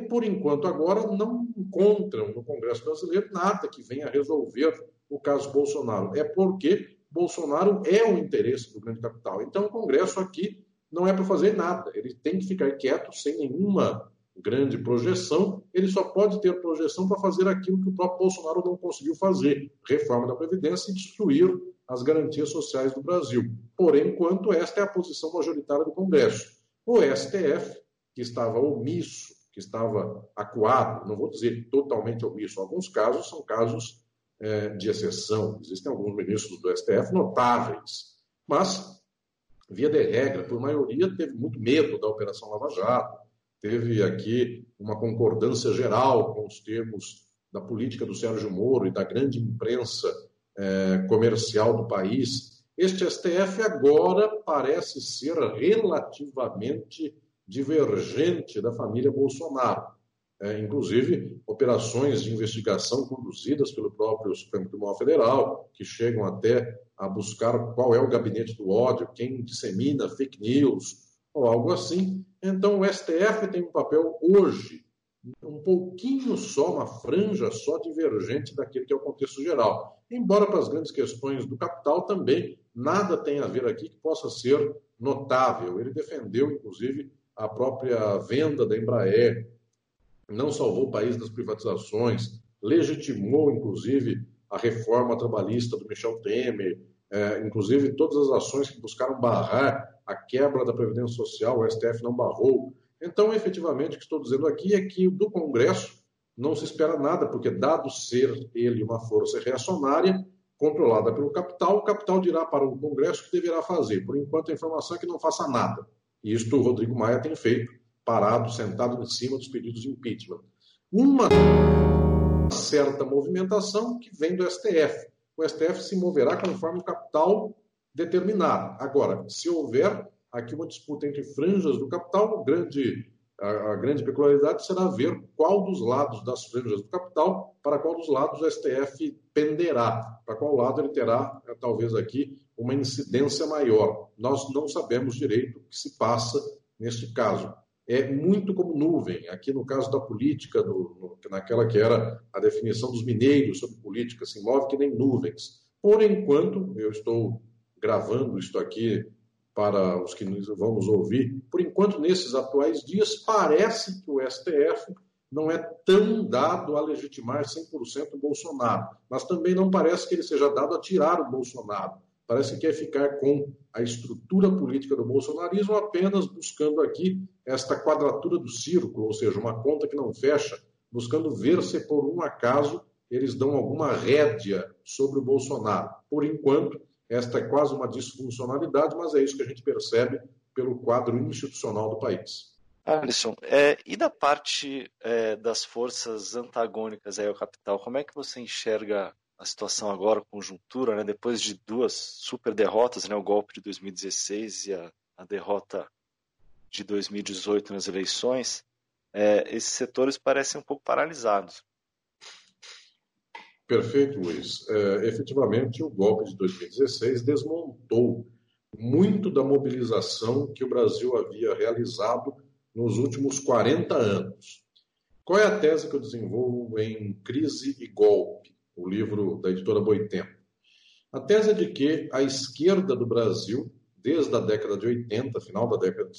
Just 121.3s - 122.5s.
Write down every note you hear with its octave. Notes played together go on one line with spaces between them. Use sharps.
D#2 F#3 G3 D4 G#4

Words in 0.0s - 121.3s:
por enquanto, agora não encontram no Congresso brasileiro nada que venha resolver o caso Bolsonaro. É porque Bolsonaro é o interesse do grande capital. Então, o Congresso aqui não é para fazer nada. Ele tem que ficar quieto, sem nenhuma grande projeção. Ele só pode ter projeção para fazer aquilo que o próprio Bolsonaro não conseguiu fazer: reforma da Previdência e destruir as garantias sociais do Brasil. Por enquanto, esta é a posição majoritária do Congresso. O STF, que estava omisso, que estava acuado, não vou dizer totalmente omisso, alguns casos são casos é, de exceção. Existem alguns ministros do STF notáveis, mas, via de regra, por maioria, teve muito medo da Operação Lava Jato, teve aqui uma concordância geral com os termos da política do Sérgio Moro e da grande imprensa é, comercial do país, este STF agora parece ser relativamente divergente da família Bolsonaro. É, inclusive, operações de investigação conduzidas pelo próprio Supremo Tribunal Federal, que chegam até a buscar qual é o gabinete do ódio, quem dissemina fake news, ou algo assim. Então, o STF tem um papel hoje um pouquinho só, uma franja só divergente daquele que é o contexto geral. Embora para as grandes questões do capital também nada tem a ver aqui que possa ser notável. Ele defendeu, inclusive, a própria venda da Embraer, não salvou o país das privatizações, legitimou, inclusive, a reforma trabalhista do Michel Temer, é, inclusive todas as ações que buscaram barrar a quebra da Previdência Social, o STF não barrou. Então, efetivamente, o que estou dizendo aqui é que do Congresso não se espera nada, porque, dado ser ele uma força reacionária, controlada pelo capital, o capital dirá para o Congresso o que deverá fazer. Por enquanto, a informação é que não faça nada. E isto o Rodrigo Maia tem feito, parado, sentado em cima dos pedidos de impeachment. Uma